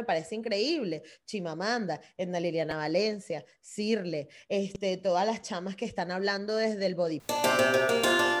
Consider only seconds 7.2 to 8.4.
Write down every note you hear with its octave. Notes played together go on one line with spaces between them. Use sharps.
D4
C3 G4
C3
C3
A#3
C3 F4
D4